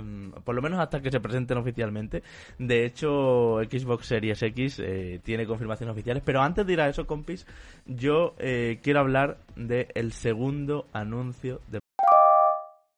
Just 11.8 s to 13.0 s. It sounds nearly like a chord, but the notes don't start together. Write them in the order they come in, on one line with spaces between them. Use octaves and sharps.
G5 F5 D6 D#5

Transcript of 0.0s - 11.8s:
mm, por lo menos hasta que se presenten oficialmente. De hecho, Xbox Series X eh, tiene confirmaciones oficiales. Pero antes de ir a eso, compis, yo eh, quiero hablar del segundo anuncio de